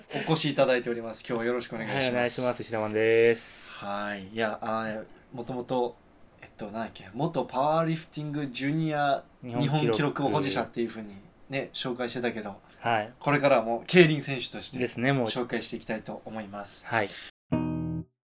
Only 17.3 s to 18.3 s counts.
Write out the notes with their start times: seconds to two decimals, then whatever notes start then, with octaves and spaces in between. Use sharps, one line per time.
17.52 E2 B2 D#4